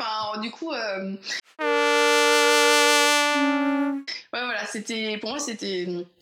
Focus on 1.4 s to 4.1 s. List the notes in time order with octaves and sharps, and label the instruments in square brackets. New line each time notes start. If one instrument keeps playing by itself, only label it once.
[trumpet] D4 [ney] A#4
[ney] C#4